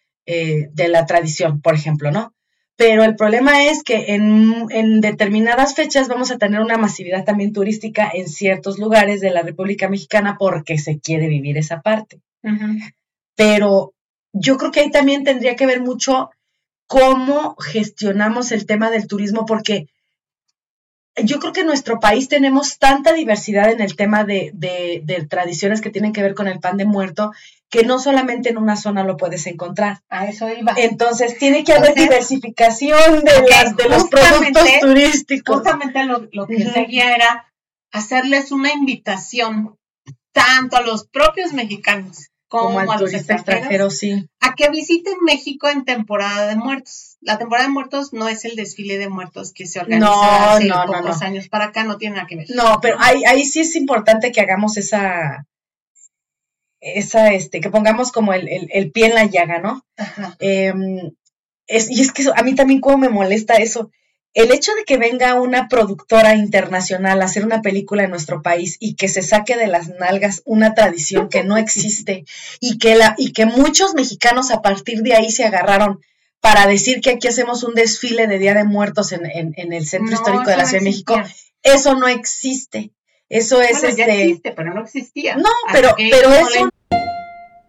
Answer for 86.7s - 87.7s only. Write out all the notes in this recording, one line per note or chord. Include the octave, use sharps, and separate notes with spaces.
F5